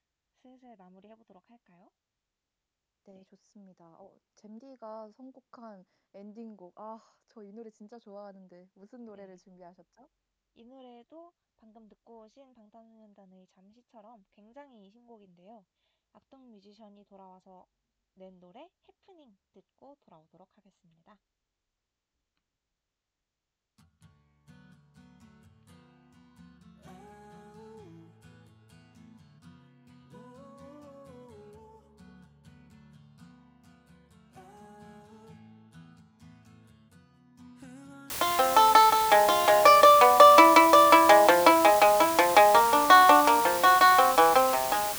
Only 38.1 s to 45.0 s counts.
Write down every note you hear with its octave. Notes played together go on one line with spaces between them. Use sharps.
F4
C4
A4
A4
A4
G#3
F4
G#3
D5
D5
B3
D5
E4
E4
D5
E4
G#3
F3
E4
G#3
G#3
E4
F3
G#3
A#3
D4
F#4
D4
A#3
F3
F#4
F#4
C4
E3
C4
C3
G#3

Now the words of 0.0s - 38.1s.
슬슬 마무리 해보도록 할까요? 네, 네. 좋습니다. 어, 잼디가 선곡한 엔딩곡. 아, 저 이 노래 진짜 좋아하는데 무슨 노래를 네. 준비하셨죠? 이 노래도 방금 듣고 오신 방탄소년단의 잠시처럼 굉장히 신곡인데요. 악동 뮤지션이 돌아와서 낸 노래 해프닝 듣고 돌아오도록 하겠습니다.